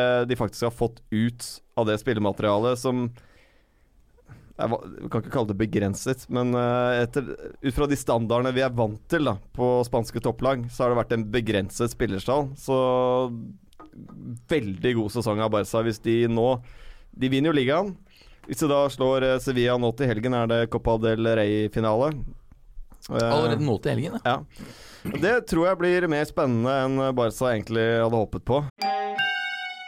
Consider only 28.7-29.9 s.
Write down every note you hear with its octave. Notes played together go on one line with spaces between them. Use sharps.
G#3 G5
F#5 G6 F7